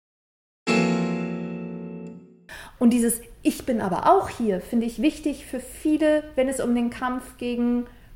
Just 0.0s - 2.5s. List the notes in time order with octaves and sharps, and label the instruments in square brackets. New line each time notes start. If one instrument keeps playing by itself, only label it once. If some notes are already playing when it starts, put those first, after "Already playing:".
[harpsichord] F2 E3 F#3 A#3 F4 C#6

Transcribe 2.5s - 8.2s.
Und dieses Ich bin aber auch hier finde ich wichtig für viele, wenn es um den Kampf gegen